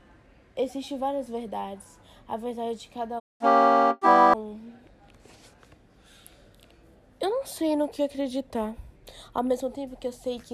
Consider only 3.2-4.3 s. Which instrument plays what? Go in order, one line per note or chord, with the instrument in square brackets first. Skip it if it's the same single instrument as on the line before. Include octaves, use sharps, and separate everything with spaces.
[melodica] A#3 C#4 G4
G3 B3 E4 G4